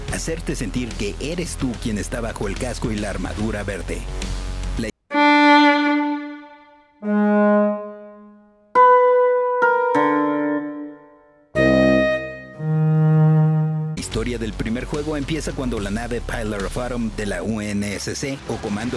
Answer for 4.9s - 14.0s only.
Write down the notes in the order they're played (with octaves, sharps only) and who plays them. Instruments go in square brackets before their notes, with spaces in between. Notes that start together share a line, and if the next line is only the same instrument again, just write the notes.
[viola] D4
[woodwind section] G#3
[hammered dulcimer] B4
A#4
D3
[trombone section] C2 [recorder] D#5
[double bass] D#3